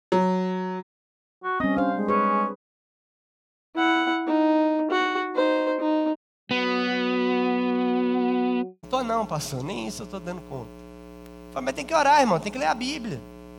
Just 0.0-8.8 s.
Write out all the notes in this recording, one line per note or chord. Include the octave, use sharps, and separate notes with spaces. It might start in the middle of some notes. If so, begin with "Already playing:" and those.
F#3
F#4
G3 C4 C#4 D#5
D4 C5 F5
G#3
C#4 G#4 B4
E4 F#5
D#4
F#4
D#4 C5
D#4
F#3 B3 F#4